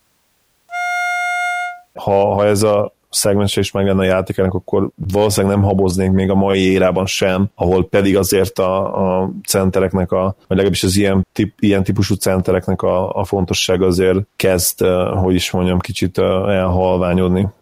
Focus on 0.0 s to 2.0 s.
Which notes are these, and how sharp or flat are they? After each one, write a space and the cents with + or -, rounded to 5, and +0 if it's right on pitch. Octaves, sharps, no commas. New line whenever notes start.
F5 +30